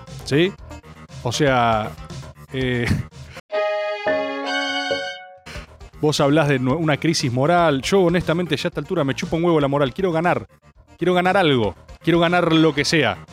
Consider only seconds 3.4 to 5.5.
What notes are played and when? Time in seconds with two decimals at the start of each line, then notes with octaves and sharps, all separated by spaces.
3.52 G#4 D#5
4.06 C#4 D#5 A6
4.45 F#5 F#6 G6
4.91 C#5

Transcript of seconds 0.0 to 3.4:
¿sí? O sea, eh,